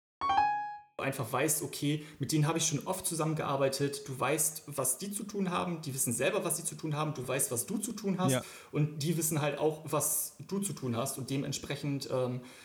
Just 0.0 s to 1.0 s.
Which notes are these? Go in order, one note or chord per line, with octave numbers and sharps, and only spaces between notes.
C#6
G5
G#5